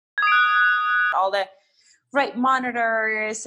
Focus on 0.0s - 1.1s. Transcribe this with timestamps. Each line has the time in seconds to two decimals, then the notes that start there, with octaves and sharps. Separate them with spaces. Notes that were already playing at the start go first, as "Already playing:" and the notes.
0.18 G#6
0.22 D#6
0.27 D7
0.32 F#6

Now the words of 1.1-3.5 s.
all the right monitors